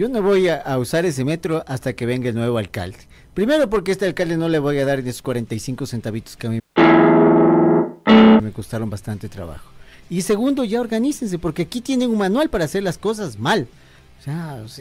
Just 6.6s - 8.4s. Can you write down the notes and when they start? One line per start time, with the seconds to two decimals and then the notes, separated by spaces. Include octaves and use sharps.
6.77 E2 G#2 E3
8.07 B1 A3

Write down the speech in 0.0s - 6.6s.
Yo no voy a, a usar ese metro hasta que venga el nuevo alcalde. Primero porque este alcalde no le voy a dar esos 45 centavitos que a mí